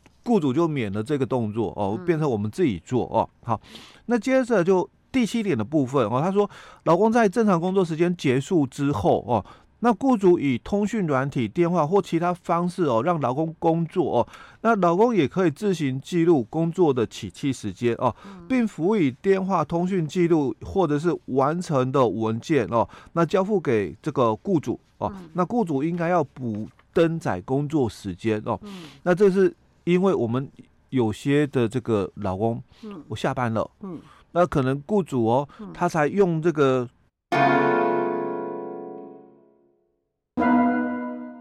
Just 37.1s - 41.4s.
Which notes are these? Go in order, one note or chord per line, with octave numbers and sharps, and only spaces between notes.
C#3 F#3 G#3 A3 B3 F4
B3 D#4 B4 F5